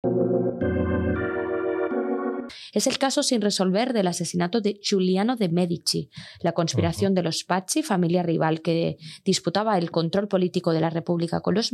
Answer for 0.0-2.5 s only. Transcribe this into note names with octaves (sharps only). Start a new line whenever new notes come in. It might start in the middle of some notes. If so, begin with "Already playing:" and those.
B2 F3 F#3 A#3 C4
F2 A2 F#3 B3 D4 C5
E4 F#4 A#4 D5
A#3 B3 C#4 F#4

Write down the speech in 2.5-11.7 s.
Es el caso sin resolver del asesinato de Giuliano de Medici la conspiración uh -huh. de los Pazzi, familia rival que disputaba el control político de la República con los